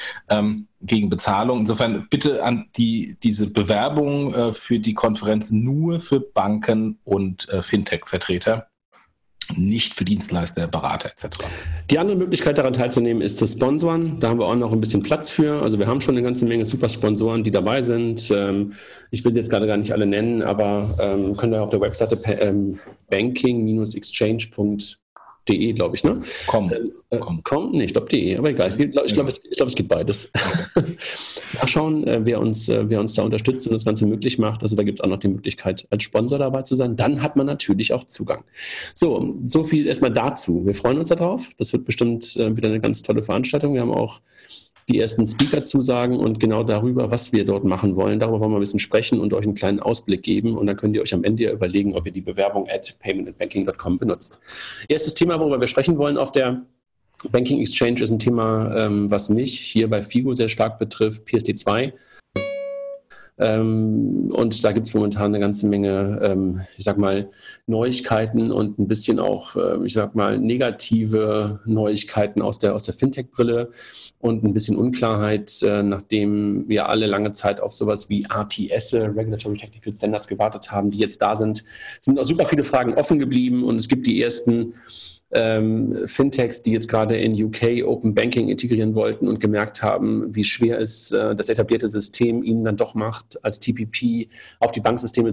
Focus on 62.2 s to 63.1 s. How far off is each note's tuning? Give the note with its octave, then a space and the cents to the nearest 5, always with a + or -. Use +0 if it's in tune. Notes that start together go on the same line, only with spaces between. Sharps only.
C#5 +15